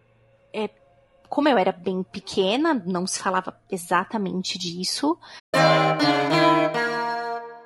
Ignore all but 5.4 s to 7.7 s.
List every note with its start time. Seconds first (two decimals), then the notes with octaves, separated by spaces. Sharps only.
5.54 D#2 C4 D5
5.99 C#3 D4
6.30 D#3 E4
6.74 A#3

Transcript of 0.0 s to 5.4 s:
É, como eu era bem pequena, não se falava exatamente disso,